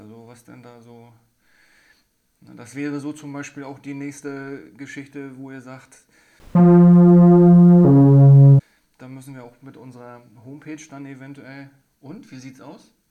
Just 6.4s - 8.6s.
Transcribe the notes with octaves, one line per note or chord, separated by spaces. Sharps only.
F3
C#3